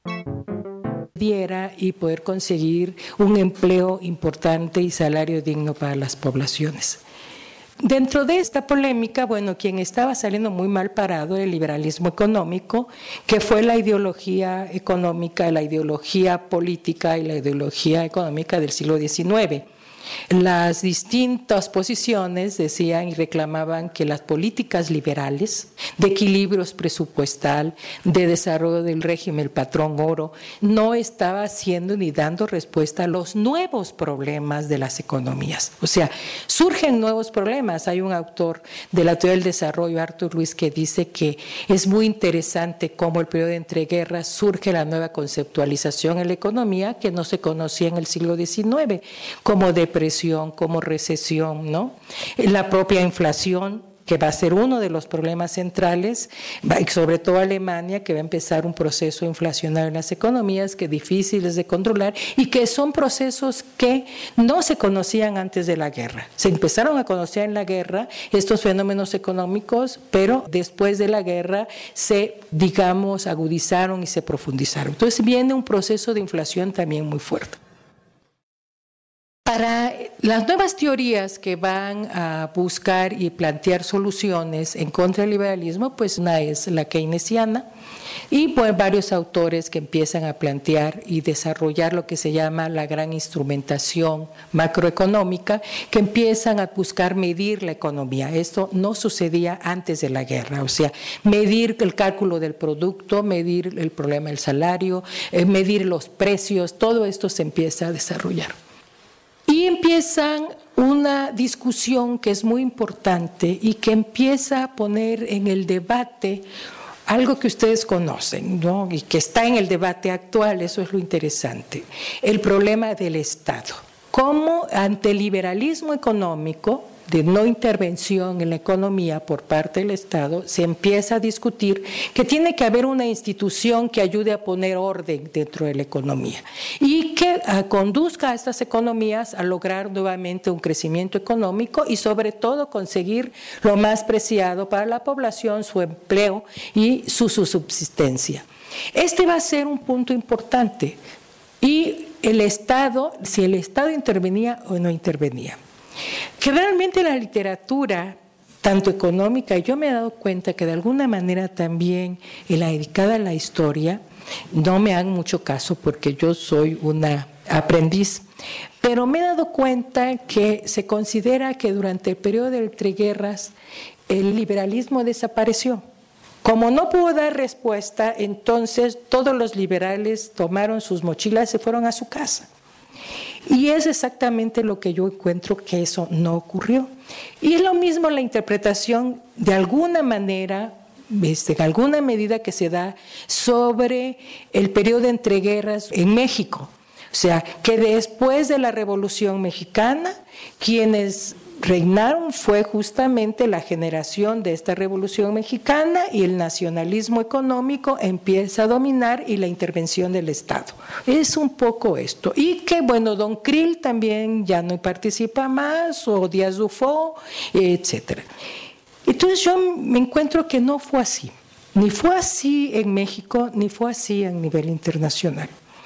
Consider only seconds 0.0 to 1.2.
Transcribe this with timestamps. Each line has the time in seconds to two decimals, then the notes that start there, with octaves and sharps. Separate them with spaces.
0.05 F3 A3 C#6 B6 E7
0.26 F#2 A2 C#3
0.48 G#2 F3 F#3 G#3
0.65 G3
0.84 B2 D3 E3 A3 B3 C4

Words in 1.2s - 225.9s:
diera y poder conseguir un empleo importante y salario digno para las poblaciones. Dentro de esta polémica, bueno, quien estaba saliendo muy mal parado era el liberalismo económico, que fue la ideología económica, la ideología política y la ideología económica del siglo XIX. Las distintas posiciones decían y reclamaban que las políticas liberales de equilibrios presupuestal, de desarrollo del régimen, el patrón oro, no estaba haciendo ni dando respuesta a los nuevos problemas de las economías. O sea, surgen nuevos problemas. Hay un autor de la teoría del desarrollo, Arthur Luis, que dice que es muy interesante cómo el periodo de entreguerras surge la nueva conceptualización en la economía que no se conocía en el siglo XIX, como de depresión, como recesión, ¿no? La propia inflación que va a ser uno de los problemas centrales, sobre todo Alemania, que va a empezar un proceso inflacionario en las economías que difíciles de controlar y que son procesos que no se conocían antes de la guerra. Se empezaron a conocer en la guerra estos fenómenos económicos, pero después de la guerra se, digamos, agudizaron y se profundizaron. Entonces viene un proceso de inflación también muy fuerte. Para las nuevas teorías que van a buscar y plantear soluciones en contra del liberalismo, pues una es la keynesiana y pues varios autores que empiezan a plantear y desarrollar lo que se llama la gran instrumentación macroeconómica, que empiezan a buscar medir la economía. Esto no sucedía antes de la guerra, o sea, medir el cálculo del producto, medir el problema del salario, eh, medir los precios, todo esto se empieza a desarrollar. Y empiezan una discusión que es muy importante y que empieza a poner en el debate algo que ustedes conocen ¿no? y que está en el debate actual, eso es lo interesante, el problema del Estado. Cómo ante el liberalismo económico, de no intervención en la economía por parte del Estado, se empieza a discutir que tiene que haber una institución que ayude a poner orden dentro de la economía y conduzca a estas economías a lograr nuevamente un crecimiento económico y sobre todo conseguir lo más preciado para la población, su empleo y su subsistencia. Este va a ser un punto importante. Y el Estado, si el Estado intervenía o no intervenía. Generalmente la literatura, tanto económica, yo me he dado cuenta que de alguna manera también la dedicada a la historia, no me hagan mucho caso porque yo soy una aprendiz, pero me he dado cuenta que se considera que durante el periodo de entreguerras el liberalismo desapareció. Como no pudo dar respuesta, entonces todos los liberales tomaron sus mochilas y se fueron a su casa. Y es exactamente lo que yo encuentro que eso no ocurrió. Y es lo mismo la interpretación de alguna manera este, alguna medida que se da sobre el periodo de entreguerras en México. O sea, que después de la Revolución Mexicana, quienes reinaron fue justamente la generación de esta revolución mexicana y el nacionalismo económico empieza a dominar y la intervención del Estado. Es un poco esto. Y que, bueno, Don Krill también ya no participa más, o Díaz Dufo, etc. Entonces yo me encuentro que no fue así. Ni fue así en México, ni fue así a nivel internacional.